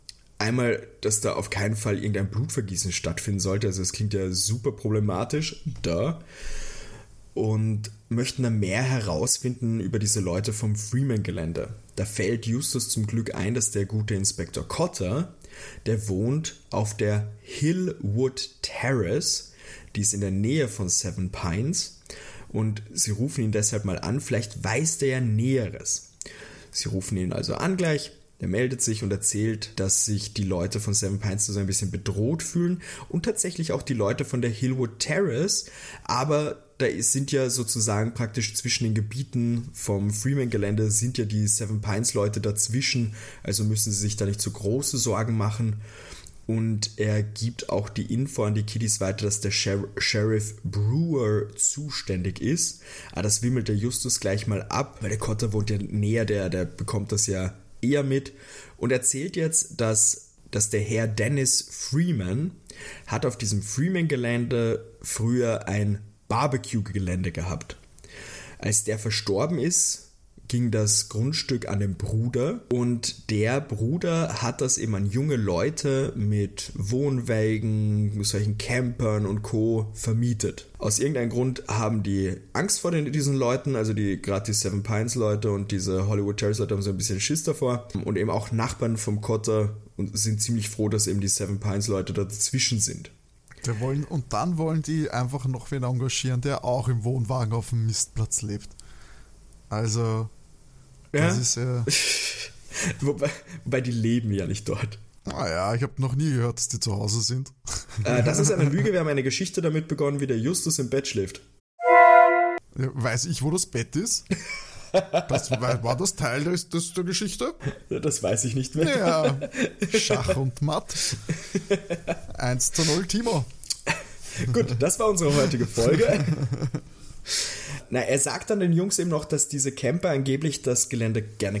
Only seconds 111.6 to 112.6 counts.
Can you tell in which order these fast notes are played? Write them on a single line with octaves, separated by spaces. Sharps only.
F5 B4 E5 F4